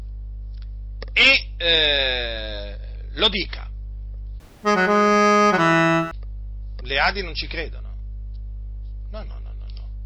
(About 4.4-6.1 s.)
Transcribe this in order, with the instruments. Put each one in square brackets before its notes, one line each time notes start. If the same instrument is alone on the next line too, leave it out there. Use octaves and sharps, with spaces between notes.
[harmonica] G#3
F#3
G#3
F#3
E3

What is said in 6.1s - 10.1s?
Le Adi non ci credono. No, no, no, no, no.